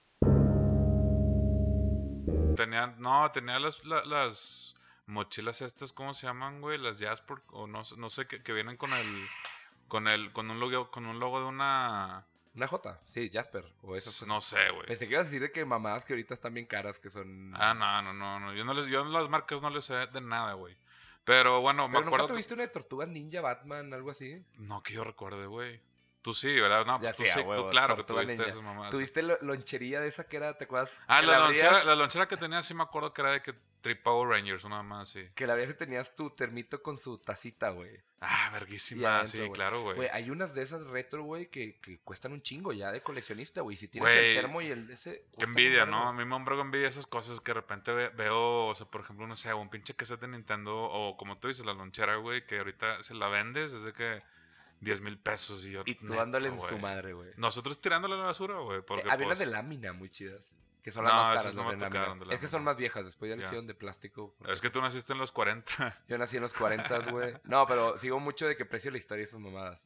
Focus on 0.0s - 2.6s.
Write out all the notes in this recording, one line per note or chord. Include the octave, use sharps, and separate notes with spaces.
C#2 G2
D#2